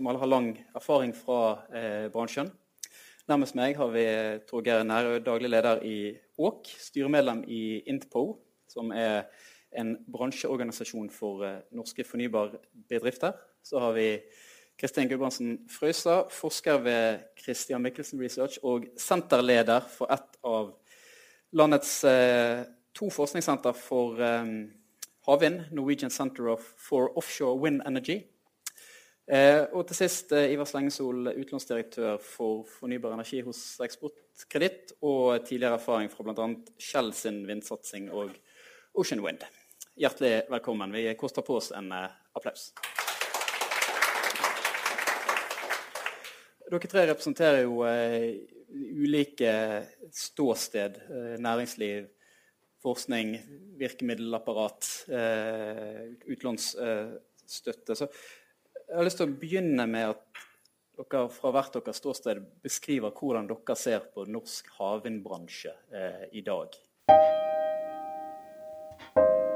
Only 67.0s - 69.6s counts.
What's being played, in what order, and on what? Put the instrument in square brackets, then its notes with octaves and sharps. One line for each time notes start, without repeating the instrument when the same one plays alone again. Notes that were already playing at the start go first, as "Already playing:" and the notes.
[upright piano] D#5 G5
C5 D#5